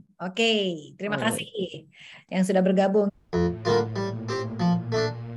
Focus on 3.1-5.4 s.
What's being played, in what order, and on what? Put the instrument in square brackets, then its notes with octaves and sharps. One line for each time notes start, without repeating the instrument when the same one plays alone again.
[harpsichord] F2 [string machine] A2
[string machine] A2 [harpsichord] D3 G3 A#3 F4
[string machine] A#2 [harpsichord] G3
[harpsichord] C4 G4
[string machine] A#2 [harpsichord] F3
[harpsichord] A3 D4